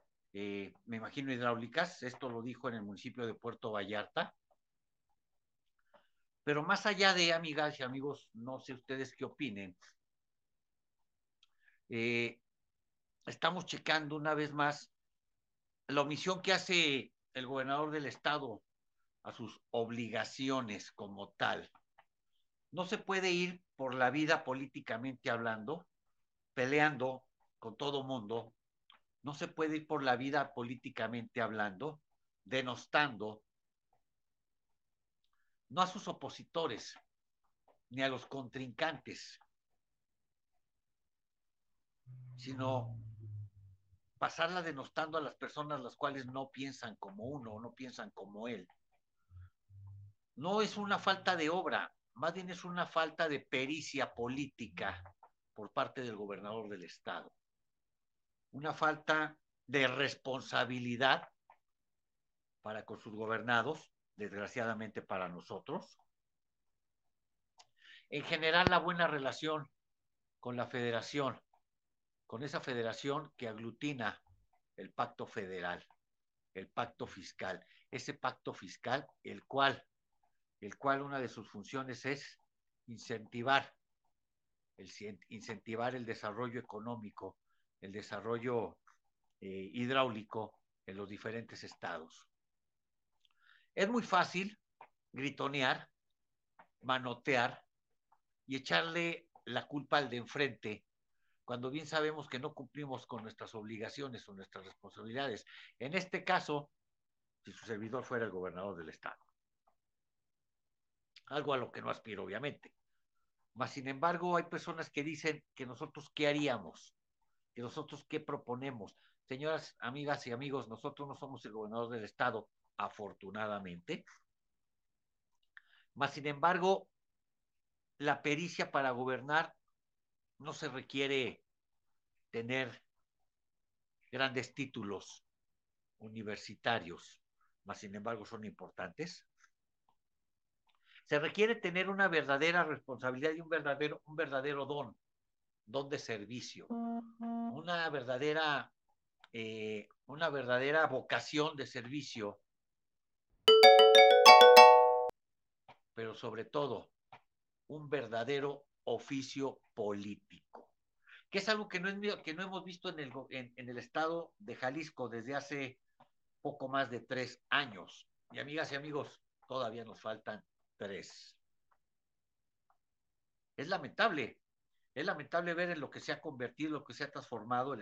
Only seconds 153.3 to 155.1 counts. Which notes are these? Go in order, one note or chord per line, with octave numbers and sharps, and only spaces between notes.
A4
C#5 F#5
A4
C#5 F#5
B4
D#5 F#5 A5 C#6
B4
D#5 F#5 A5 C#6